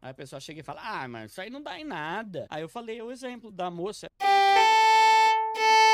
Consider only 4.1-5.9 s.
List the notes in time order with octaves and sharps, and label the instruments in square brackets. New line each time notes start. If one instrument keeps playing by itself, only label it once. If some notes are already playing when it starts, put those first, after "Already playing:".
[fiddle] G4
A4
A4